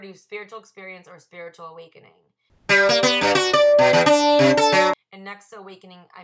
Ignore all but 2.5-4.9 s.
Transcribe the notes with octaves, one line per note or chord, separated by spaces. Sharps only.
G3
A#3
B3
G2
F#4
D5
B2
E2
D4
C3
A4
F#3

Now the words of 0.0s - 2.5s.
to spiritual experience or spiritual awakening.